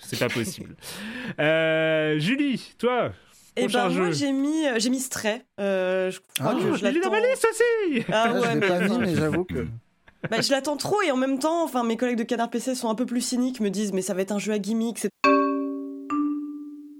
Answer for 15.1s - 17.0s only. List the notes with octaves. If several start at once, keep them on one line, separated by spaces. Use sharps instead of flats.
C#4 G4 D5
D4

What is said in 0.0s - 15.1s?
C'est pas possible. Euh, Julie, toi, et prochain ben moi j'ai mis euh, j'ai mis Stray euh, je crois Ah, que je l'attends ma liste aussi. ah ouais je l'ai pas mis, mais j'avoue que. Bah, je l'attends trop et en même temps, enfin, mes collègues de Canard PC sont un peu plus cyniques, me disent mais ça va être un jeu à gimmick, c'est